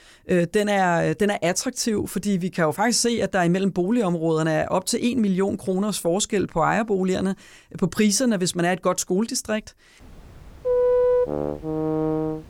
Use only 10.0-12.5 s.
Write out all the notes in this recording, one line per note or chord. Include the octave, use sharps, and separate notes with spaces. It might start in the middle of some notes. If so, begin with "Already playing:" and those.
B4
D2
D#3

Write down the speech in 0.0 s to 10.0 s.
øh, den, er, den er attraktiv? Fordi vi kan jo faktisk se, at der imellem boligområderne er op til 1 million kroners forskel på ejerboligerne, på priserne, hvis man er et godt skoledistrikt.